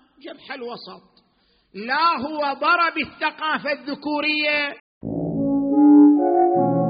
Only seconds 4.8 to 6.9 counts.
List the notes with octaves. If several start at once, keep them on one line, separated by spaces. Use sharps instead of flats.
A1 D2
C#4
D4 G#4
F4 C#5 F5 F#5
B2 E3 A3 C4 C#4